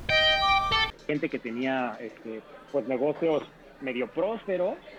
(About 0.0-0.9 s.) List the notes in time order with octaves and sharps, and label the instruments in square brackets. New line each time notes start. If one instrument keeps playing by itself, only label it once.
[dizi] D#5 [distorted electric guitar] G5
[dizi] D6
[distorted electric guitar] A4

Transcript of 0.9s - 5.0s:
gente que tenía este, pues negocios medio prósperos